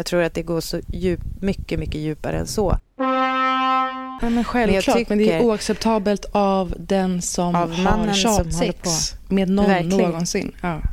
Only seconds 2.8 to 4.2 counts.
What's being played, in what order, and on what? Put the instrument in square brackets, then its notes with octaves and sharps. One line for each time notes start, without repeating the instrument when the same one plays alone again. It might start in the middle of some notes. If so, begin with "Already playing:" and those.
[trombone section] C4